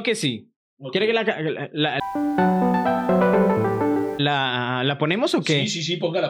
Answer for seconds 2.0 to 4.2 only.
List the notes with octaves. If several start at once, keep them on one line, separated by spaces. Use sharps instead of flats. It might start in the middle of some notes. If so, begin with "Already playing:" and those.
Already playing: G5 B5
D4
F#3 F#5 A5
B3
A5
B3 E5 G5
F#3 C5 E5
B4 D5
G3 A4 C5
A4
A2
G4
D4 A4
G4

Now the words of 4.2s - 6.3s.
la, la ponemos o qué? Sí, sí, sí, póngala,